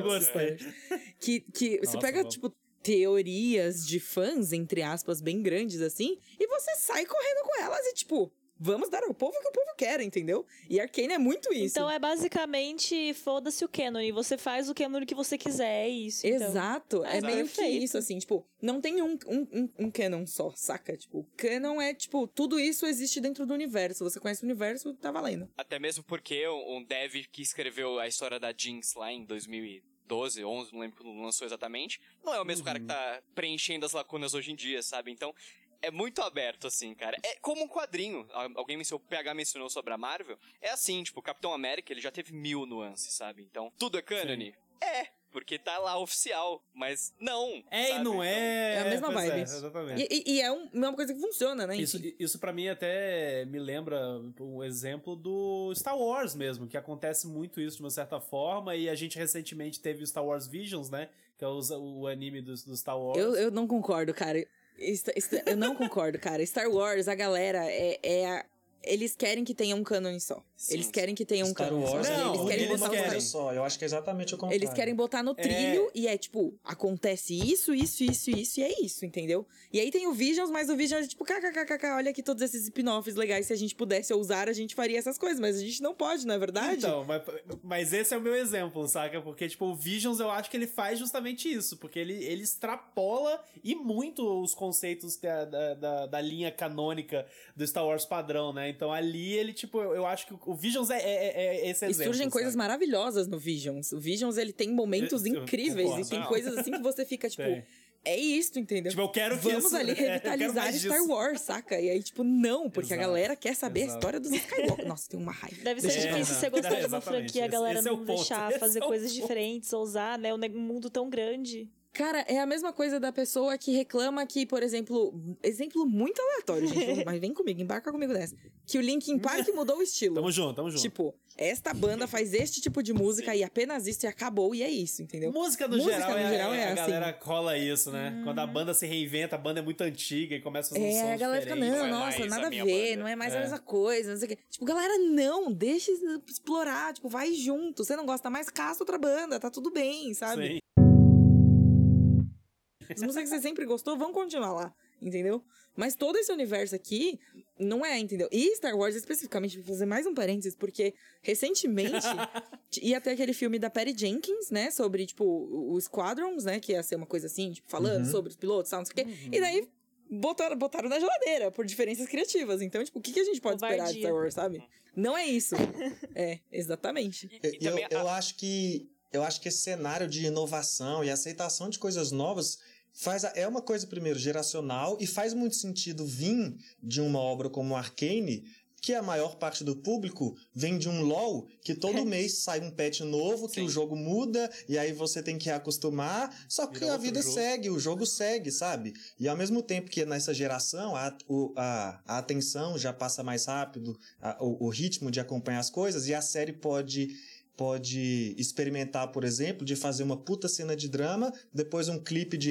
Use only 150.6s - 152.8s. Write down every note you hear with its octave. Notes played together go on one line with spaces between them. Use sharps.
F2 A2 C#3 F#3 B3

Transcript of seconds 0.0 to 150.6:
gostei. que, que você Nossa, pega, vamos. tipo, teorias de fãs, entre aspas, bem grandes assim, e você sai correndo com elas e, tipo, vamos dar ao povo o que o povo quer, entendeu? E Arcane é muito isso. Então é basicamente foda-se o canon. E você faz o canon que você quiser, é isso. então. Exato, é Exato. meio que isso, assim, tipo, não tem um, um, um, um canon só, saca? Tipo, o canon é, tipo, tudo isso existe dentro do universo. Você conhece o universo, tá valendo. Até mesmo porque um dev que escreveu a história da Jinx lá em 2012, 11, não lembro quando lançou exatamente, não é o mesmo cara que tá preenchendo as lacunas hoje em dia, sabe? Então, é muito aberto, assim, cara. É como um quadrinho. Al- Alguém mencionou, o PH mencionou sobre a Marvel. É assim, tipo, o Capitão América, ele já teve mil nuances, sabe? Então, tudo é canon? É, porque tá lá oficial, mas não. É e sabe? não é. É a mesma pois vibe. É, exatamente. E, e- e é um- uma coisa que funciona, né? Isso, isso para mim até me lembra um exemplo do Star Wars mesmo, que acontece muito isso de uma certa forma, e a gente recentemente teve o Star Wars Visions, né? Que é o, o anime do, do Star Wars. Eu, eu não concordo, cara. Eu não concordo, cara. Star Wars, a galera, é, é a- Eles querem que tenha um canon só. Sim, eles querem que tenha um Star canon Wars, só. Não, eles querem eles botar querem. só. Eu acho que é exatamente o contrário. Eles querem botar no trilho e é tipo, acontece isso, isso, isso, isso e é isso, entendeu? E aí tem o Visions, mas o Visions é tipo, kkkk, olha aqui todos esses spin-offs legais. Se a gente pudesse ousar, a gente faria essas coisas, mas a gente não pode, não é verdade? Então, mas, mas esse é o meu exemplo, saca? Porque, tipo, o Visions eu acho que ele faz justamente isso. Porque ele, ele extrapola e muito os conceitos da, da, da, da linha canônica do Star Wars padrão, né? Então ali ele, tipo, eu, eu acho que o Visions é, é, é esse E exemplo. surgem coisas saca? maravilhosas no Visions. O Visions, ele tem momentos Eu- eu incríveis concordo. e tem Não. coisas assim que você fica, tipo, Tem. é isso, entendeu? Tipo, eu quero que Vamos isso- ali é, eu revitalizar Star disso. Wars, saca? E aí, tipo, não, porque a Exato. galera quer saber a Exato. história dos Skywalker. Nossa, tem uma raiva. Deve ser É, difícil você gostar É, de uma franquia, a galera Esse é o não ponto. deixar Esse fazer é coisas ponto. diferentes, ousar, né? Um mundo tão grande. Cara, é a mesma coisa da pessoa que reclama que, por exemplo, exemplo muito aleatório, gente, mas vem comigo, embarca comigo nessa. Que o Linkin Park mudou o estilo. Tamo junto, tamo junto. Tipo, esta banda faz este tipo de música e apenas isso e acabou e é isso, entendeu? Música no Música geral, no é, geral é, é a assim. galera cola isso, né? Quando a banda se reinventa, a banda é muito antiga e começa a fazer um É, som a galera fica, diferente. não, Não é nossa, mais nada a a ver, banda. não é mais a É. mesma coisa, não sei o quê. Tipo, galera, não, deixa explorar, tipo, vai junto. Você não gosta mais, caça outra banda, tá tudo bem, sabe?